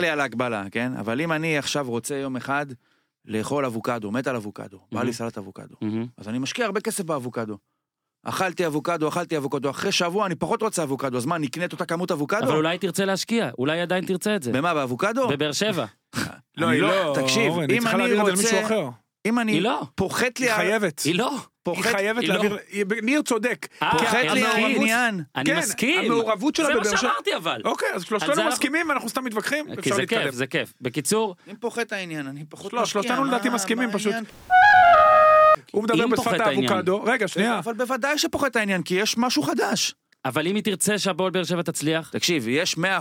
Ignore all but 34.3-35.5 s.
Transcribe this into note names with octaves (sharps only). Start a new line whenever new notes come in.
F#5
G#5
F#5
F5
D#5